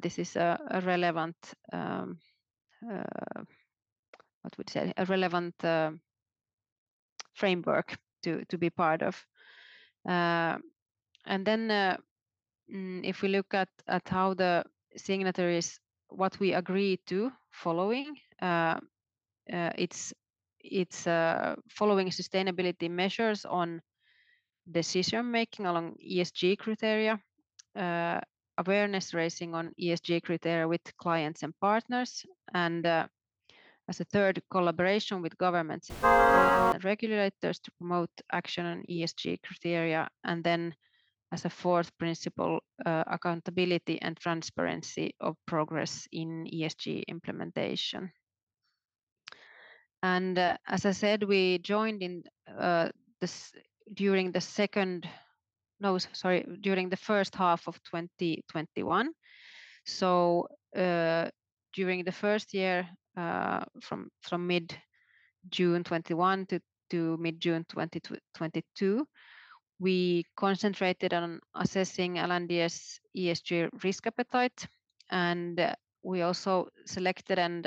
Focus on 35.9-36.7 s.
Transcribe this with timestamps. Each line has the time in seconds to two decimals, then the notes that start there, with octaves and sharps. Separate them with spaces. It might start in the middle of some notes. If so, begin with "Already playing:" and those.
36.03 A#3 G#4 C5
36.18 C#4
36.34 F#3
36.50 A#3